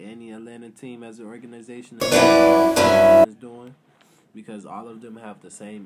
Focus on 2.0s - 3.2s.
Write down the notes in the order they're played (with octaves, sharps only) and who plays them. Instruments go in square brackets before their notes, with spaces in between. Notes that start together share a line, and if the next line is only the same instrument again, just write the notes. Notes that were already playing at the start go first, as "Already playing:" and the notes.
[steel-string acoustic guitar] C#5
G2 F#3 C#4 E4 B4 D5
G2 F#3 C#4 E4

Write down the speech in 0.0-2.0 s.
any Atlanta team as an organization